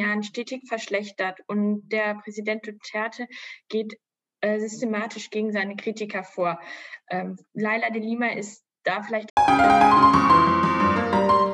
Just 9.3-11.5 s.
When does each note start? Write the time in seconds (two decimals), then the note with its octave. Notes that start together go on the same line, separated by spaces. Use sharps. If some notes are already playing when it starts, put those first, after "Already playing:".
9.37 G#5
9.48 C#3 G5
9.59 F5
9.64 G#3
9.70 G5
9.80 C#3 G#5
9.91 C6
9.97 C#3
10.03 C6
10.14 F2 C#6
10.30 E3 C6
10.47 F2
10.63 F2
10.80 G2
10.96 A#3
11.13 G3 A#5
11.29 G3 C6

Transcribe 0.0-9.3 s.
Jahren stetig verschlechtert und der Präsident Duterte geht äh, systematisch gegen seine Kritiker vor. Ähm, Laila de Lima ist da vielleicht